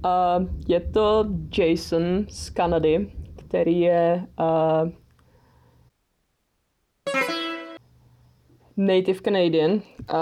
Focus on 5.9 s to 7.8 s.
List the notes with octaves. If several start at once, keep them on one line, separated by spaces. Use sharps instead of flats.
C#5
C4
B4
E4